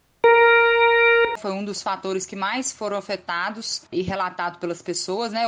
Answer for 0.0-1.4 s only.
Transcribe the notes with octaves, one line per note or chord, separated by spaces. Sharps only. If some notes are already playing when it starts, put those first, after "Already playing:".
A#4